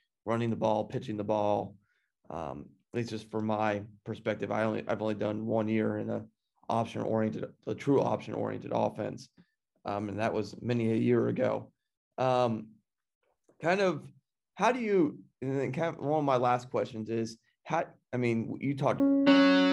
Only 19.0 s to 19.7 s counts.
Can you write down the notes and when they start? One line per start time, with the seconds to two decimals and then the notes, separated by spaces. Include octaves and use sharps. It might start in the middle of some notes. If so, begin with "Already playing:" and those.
Already playing: C#4
19.27 F#3 C#4